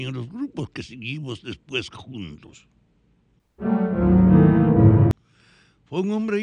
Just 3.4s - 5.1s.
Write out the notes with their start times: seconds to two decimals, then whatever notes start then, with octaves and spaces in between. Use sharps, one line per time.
3.59 F#3 G3 A3
3.93 G#1 D2 F3 F#3
4.26 B2 D#3 E3 A3 A#3
4.72 G1 C#2 A2 C#3 E3 F3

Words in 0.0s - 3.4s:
y en los grupos que seguimos después juntos.